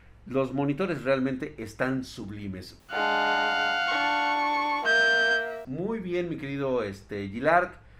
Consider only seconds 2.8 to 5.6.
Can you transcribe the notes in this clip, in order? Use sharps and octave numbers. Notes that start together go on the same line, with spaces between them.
G#3 D4 F5 F#5
D4 C#6
A#3 E5 G6